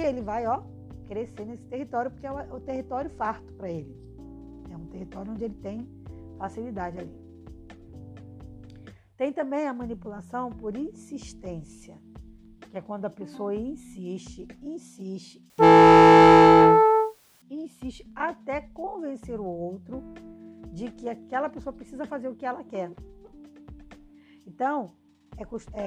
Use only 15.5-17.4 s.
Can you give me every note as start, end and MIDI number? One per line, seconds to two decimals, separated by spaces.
15.61 16.73 52
15.61 17.06 69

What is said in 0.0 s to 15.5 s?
ele vai, ó, crescer nesse território, porque é o, o território farto para ele. É um território onde ele tem facilidade ali. Tem também a manipulação por insistência, que é quando a pessoa insiste, insiste,